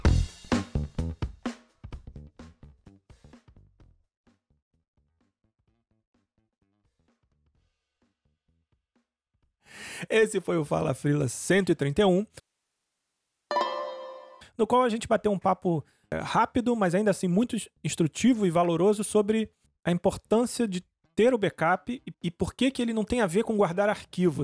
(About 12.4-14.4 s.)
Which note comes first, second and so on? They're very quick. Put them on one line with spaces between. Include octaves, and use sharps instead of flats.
D5 B5 C5